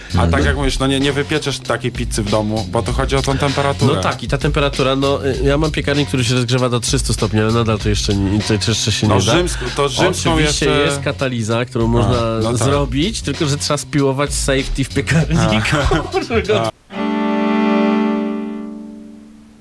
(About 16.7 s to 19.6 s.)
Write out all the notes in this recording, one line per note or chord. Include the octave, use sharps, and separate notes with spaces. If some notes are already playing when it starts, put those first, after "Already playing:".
G3 A3 D4